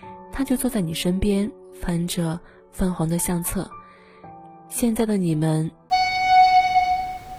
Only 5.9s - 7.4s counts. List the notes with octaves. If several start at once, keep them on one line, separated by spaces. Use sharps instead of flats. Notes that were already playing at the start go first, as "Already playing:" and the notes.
F#5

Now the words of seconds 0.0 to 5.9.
他就坐在你身边，翻着泛黄的相册。现在的你们